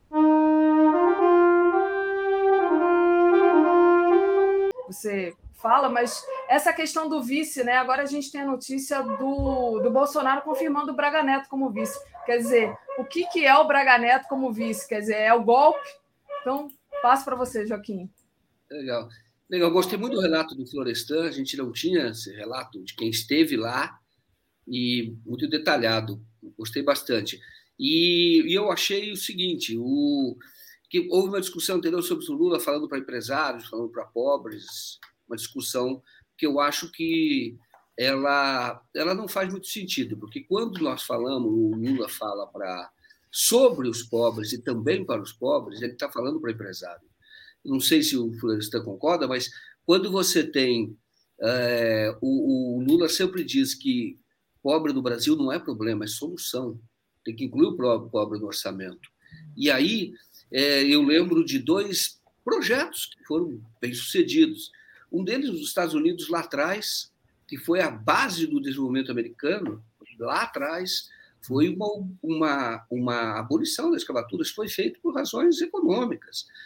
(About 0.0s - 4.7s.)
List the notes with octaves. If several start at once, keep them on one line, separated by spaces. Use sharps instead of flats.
D#4
F4
G4
F4
F4
G4
G4
F4
D#4
F4
G4
F4
D#4
F4
G4
G4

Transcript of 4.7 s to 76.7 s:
você fala, mas essa questão do vice, né? Agora a gente tem a notícia do, do Bolsonaro confirmando o Braga Neto como vice. Quer dizer, o que, que é o Braga Neto como vice? Quer dizer, é o golpe? Então, passo para você, Joaquim. Legal. Legal, gostei muito do relato do Florestan, a gente não tinha esse relato de quem esteve lá e muito detalhado, gostei bastante. E, e eu achei o seguinte, o, que houve uma discussão anterior sobre o Lula falando para empresários, falando para pobres, uma discussão que eu acho que ela, ela não faz muito sentido, porque quando nós falamos, o Lula fala para sobre os pobres e também para os pobres, ele está falando para empresário não sei se o Florestan concorda, mas quando você tem. É, o, o, Lula sempre diz que pobre no Brasil não é problema, é solução. Tem que incluir o pobre no orçamento. E aí é, eu lembro de dois projetos que foram bem-sucedidos. Um deles, nos Estados Unidos, lá atrás, que foi a base do desenvolvimento americano, lá atrás, foi uma, uma, uma abolição da escravatura. Isso foi feito por razões econômicas